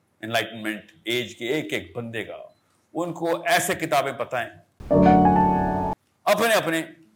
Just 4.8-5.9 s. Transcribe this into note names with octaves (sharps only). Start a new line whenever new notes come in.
F#2 D3 F#3 A3 D5
F#5
G#5
A5